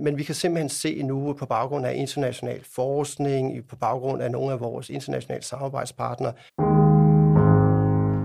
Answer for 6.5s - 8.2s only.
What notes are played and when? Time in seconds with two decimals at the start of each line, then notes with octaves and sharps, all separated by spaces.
6.58 D#2 D#3 G#3
7.35 G#1 G#2 D#3 G#3